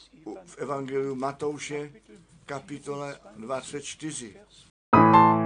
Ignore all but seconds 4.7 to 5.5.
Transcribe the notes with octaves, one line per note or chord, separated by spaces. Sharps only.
A2 E3 B5 D#6
A5 C6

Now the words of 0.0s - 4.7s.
v Evangeliu Matouše, kapitole 24,